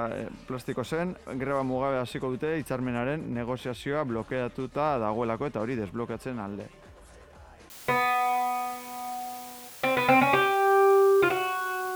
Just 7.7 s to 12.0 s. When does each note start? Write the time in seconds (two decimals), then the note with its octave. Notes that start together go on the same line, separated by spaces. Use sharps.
7.88 B3
9.83 C4
9.97 B3
10.08 C4
10.21 C#4
10.33 G4
11.22 F4
11.30 F#4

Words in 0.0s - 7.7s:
e, plastiko zen, greba mugabe hasiko dute hitzarmenaren negoziazioa blokeatuta dagoelako eta hori desblokeatzen alde